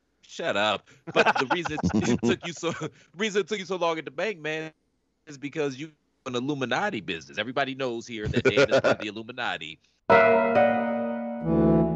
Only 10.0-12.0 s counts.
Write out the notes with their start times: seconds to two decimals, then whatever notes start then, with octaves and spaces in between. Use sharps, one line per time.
10.10 A#3 A#4 B4 C#5 E5 F5 A#5
10.55 D5 D#5 F#5
11.43 D2 E3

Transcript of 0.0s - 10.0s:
shut up. But the reason it took you so reason it took you so long at the bank, man, is because you an Illuminati business. Everybody knows here that Dan is part of the Illuminati.